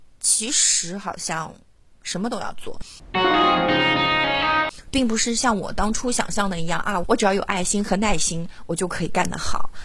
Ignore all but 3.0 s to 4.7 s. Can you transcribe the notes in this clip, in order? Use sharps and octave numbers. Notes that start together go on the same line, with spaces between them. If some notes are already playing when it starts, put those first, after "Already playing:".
F#3 F#4
F4
D#4
G#4
C4
F3
C#3 D#4
D#4
C#4
D#4